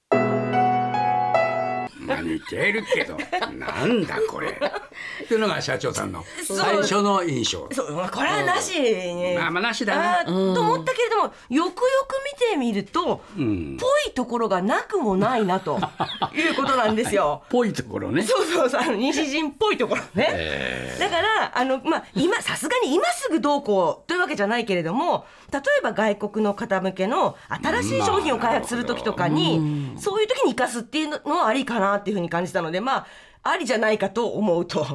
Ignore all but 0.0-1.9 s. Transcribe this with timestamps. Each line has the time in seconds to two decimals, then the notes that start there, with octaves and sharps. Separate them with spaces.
0.12 B2 G#3 E5
0.53 F#5
0.94 G#5
1.34 E5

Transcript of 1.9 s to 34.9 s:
まあ似てるけど。なんだこれ。っていうのが社長さんの最初の印象。そう、まあこれはなしに。まあまあなしだな。あーと思ったけれども、よくよく見てみると、ん。ぽいところがなくもないな、と。いうことなんですよ。ぽいところね。そうそうそう、あの、西陣っぽいところね。だから、あの、まあ、今、さすがに今すぐどうこうというわけじゃないけれども、例えば外国の方向けの新しい商品を開発するときとかに、そういうときに活かすっていうのはありかなっていうふうに感じたので、まあ、ありじゃないかと思うと。